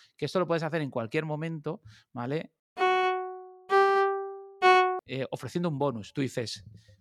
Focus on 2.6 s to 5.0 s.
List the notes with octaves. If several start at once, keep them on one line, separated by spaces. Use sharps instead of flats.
F#4
G4
F#4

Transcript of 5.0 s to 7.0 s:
Eh, ofreciendo un bonus. Tú dices,